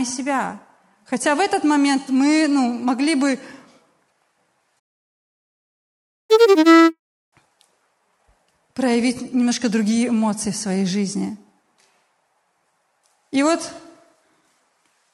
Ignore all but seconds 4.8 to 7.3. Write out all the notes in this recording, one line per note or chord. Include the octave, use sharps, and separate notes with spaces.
A4
A#4
G4
D#4
E4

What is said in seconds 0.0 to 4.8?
себя. Хотя в этот момент мы ну, могли бы